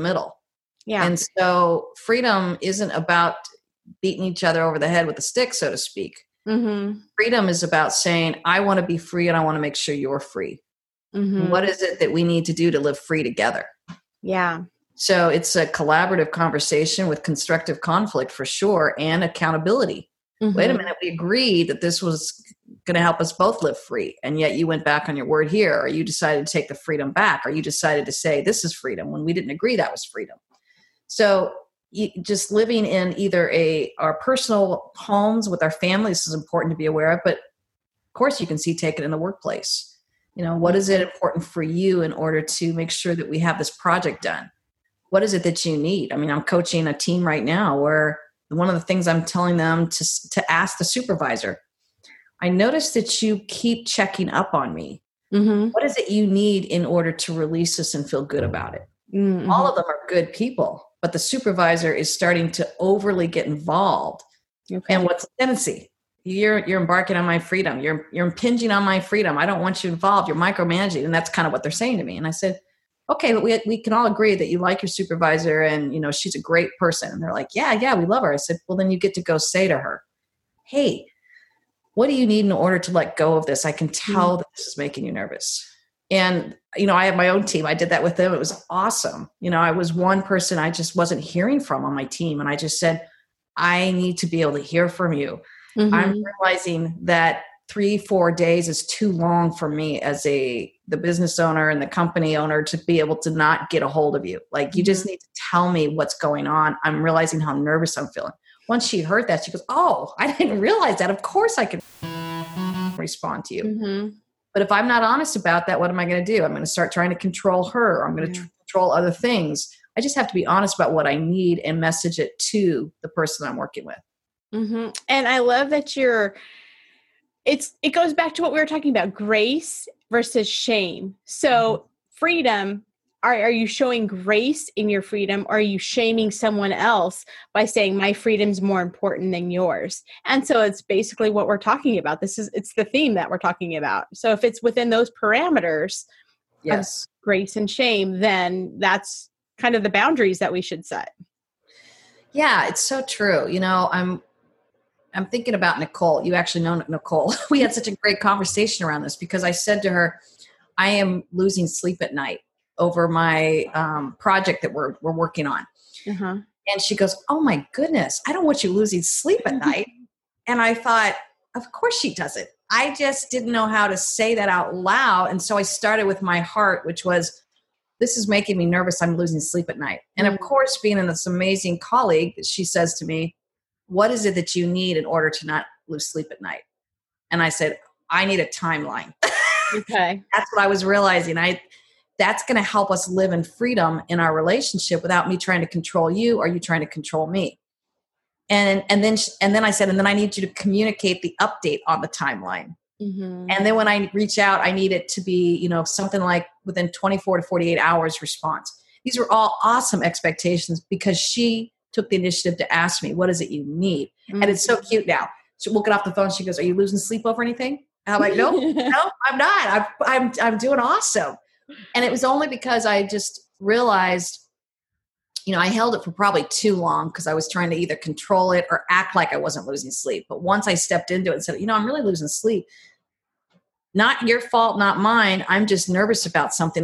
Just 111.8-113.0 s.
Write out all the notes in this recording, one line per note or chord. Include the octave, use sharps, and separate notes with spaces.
E3
F#3
F#3